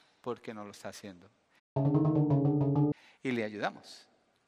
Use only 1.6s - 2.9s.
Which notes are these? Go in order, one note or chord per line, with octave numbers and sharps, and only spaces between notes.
C#3
D3
D#3
D#3
D3
C#3
D3
C#3
D3